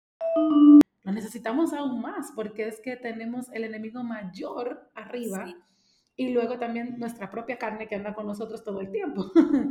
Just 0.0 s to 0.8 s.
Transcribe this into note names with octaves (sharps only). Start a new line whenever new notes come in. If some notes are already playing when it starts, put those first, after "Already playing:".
E5
D#4
D4